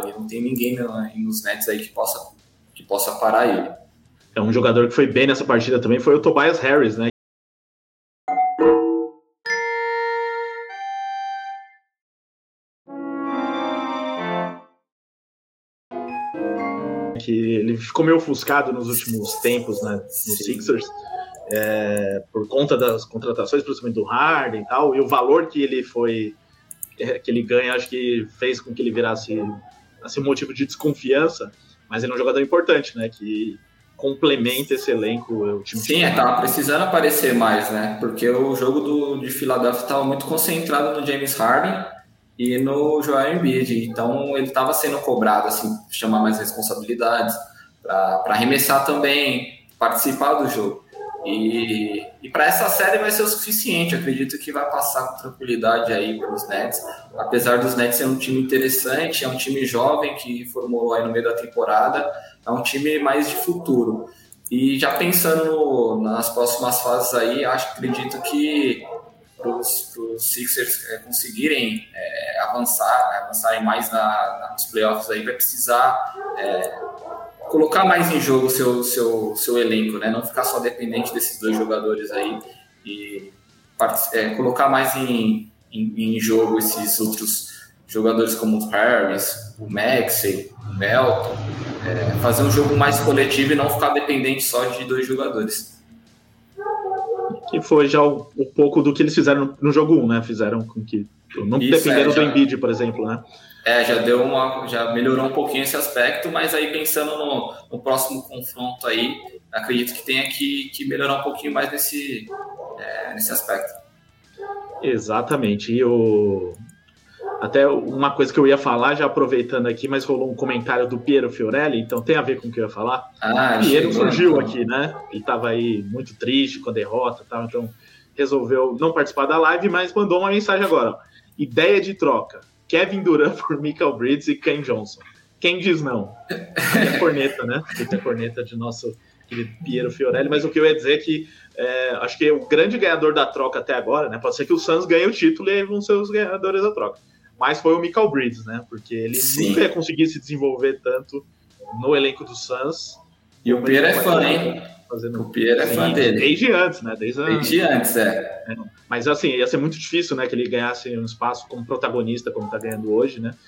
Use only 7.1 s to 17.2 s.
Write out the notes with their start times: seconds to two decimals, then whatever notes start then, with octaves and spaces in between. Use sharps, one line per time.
8.28 F#5
8.59 D#4 E4 A#4 A5 B5
9.46 A#4 A6 C7
10.70 G5
12.87 C#2 E3 C#4
13.29 C4 D#4 D6
14.16 F3 A3
15.91 B3 F4 G#4
16.08 G#5 D#7
16.34 G#2 D#3 A#3 D#4 E4 C5
16.56 C#4 F5 C#6 C7
16.78 C#2 D4